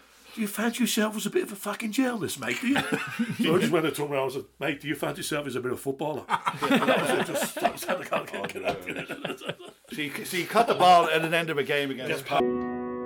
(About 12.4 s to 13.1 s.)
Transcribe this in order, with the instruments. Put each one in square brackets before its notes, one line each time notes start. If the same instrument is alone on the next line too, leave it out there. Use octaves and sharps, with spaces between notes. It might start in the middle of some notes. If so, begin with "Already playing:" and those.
Already playing: [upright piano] B3 [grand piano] F#4